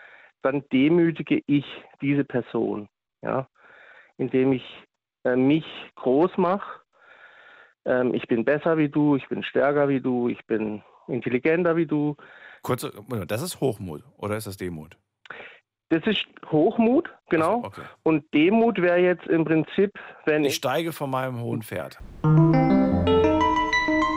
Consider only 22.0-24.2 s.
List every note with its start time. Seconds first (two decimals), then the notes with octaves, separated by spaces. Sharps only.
22.24 D#3
22.37 E4
22.54 C4
22.70 G3
22.92 F2
23.07 A4
23.24 D#4
23.41 B5
23.56 B5
23.73 B6
23.88 D#4
24.02 C6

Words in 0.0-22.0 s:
dann demütige ich diese Person, ja, indem ich äh, mich groß mache. Ähm, ich bin besser wie du, ich bin stärker wie du, ich bin intelligenter wie du. Kurz, das ist Hochmut oder ist das Demut? Das ist Hochmut, genau. Okay. Und Demut wäre jetzt im Prinzip, wenn ich. Ich steige von meinem hohen Pferd,